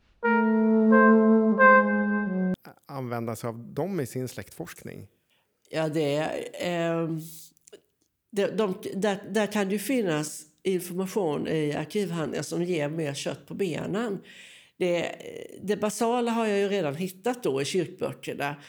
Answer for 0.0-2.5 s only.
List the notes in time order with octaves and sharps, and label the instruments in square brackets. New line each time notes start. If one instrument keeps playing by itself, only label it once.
[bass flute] A3 [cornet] A#4
[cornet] C5
[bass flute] G3
[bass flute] G#3 [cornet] C5
[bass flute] F#3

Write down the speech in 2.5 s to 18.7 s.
använda sig av dem i sin släktforskning? Ja, det är... Eh, de, de, där, där kan det ju finnas information i arkivhandlingar som ger mer kött på benen. Det, det basala har jag ju redan hittat då i kyrkböckerna.